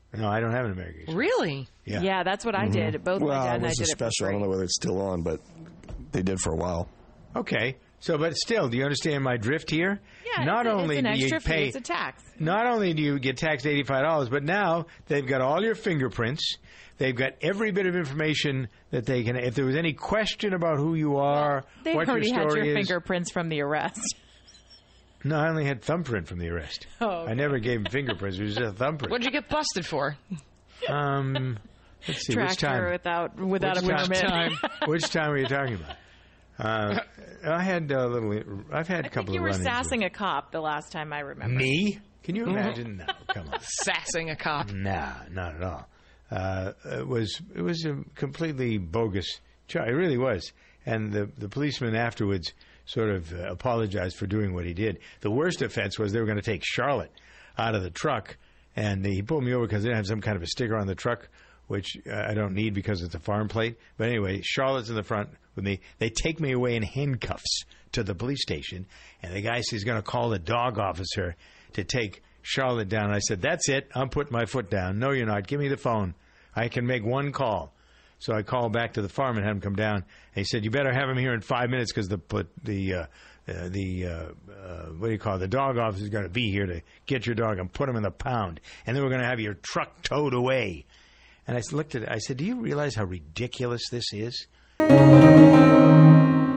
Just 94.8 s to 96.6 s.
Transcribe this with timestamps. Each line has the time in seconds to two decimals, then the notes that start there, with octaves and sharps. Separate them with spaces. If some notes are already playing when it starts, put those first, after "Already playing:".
Already playing: D#4
94.89 C#3 C#4
94.98 D#4
95.13 C4
95.21 D#3 D#4
95.37 C#4
95.53 D#3 C4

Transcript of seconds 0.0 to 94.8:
No, I don't have an American Express. Really? Yeah. yeah that's what I Mhm. did. Both well, my dad it and I was a did it for special. I don't know whether it's still on, but they did for a while. Okay. So, but still, do you understand my drift here? Yeah, Not it's only it's an do you extra fee, pay, it's a tax. not only do you get taxed eighty five dollars, but now they've got all your fingerprints. They've got every bit of information that they can. If there was any question about who you are, They what already your had your is, fingerprints from the arrest. no, I only had thumbprint from the arrest. Oh, I never gave them fingerprints. It was just a thumbprint. What'd you get busted for? Um, let's see, which Tractor time? without without Which a time- permit. which time are you talking about? Uh, I had a little. I've had a couple think you of were run-ins with- sassing a cop the last time I remember. Me? Can you imagine? No, come on. Sassing a cop. Nah, not at all. Uh, it was it was a completely bogus charge. It really was. And the the policeman afterwards sort of uh, apologized for doing what he did. The worst offense was they were going to take Charlotte out of the truck, and he pulled me over because they didn't have some kind of a sticker on the truck, which uh, I don't need because it's a farm plate. But anyway, Charlotte's in the front with me. They take me away in handcuffs to the police station, and the guy says he's going to call the dog officer to take Charlotte down. And I said, "That's it. I'm putting my foot down." No, you're not. Give me the phone. I can make one call. So I called back to the farm and had him come down. And he said, "You better have him here in five minutes because the put the uh, uh, the uh, uh, what do you call it? The dog officer is going to be here to get your dog and put him in the pound, and then we're going to have your truck towed away." And I looked at it. I said, "Do you realize how ridiculous this is?"